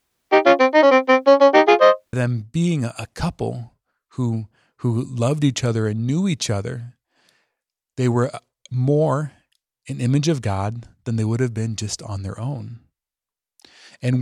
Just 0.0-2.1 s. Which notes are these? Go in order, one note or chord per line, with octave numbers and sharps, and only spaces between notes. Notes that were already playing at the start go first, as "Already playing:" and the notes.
D#4 G4
C#4 F4
C4
D#4
C#4
C4
C4
C#4
C#4
D#4 G4
F4 G#4
C5 D#5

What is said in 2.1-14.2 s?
them being a couple who, who loved each other and knew each other. They were more an image of God than they would have been just on their own. And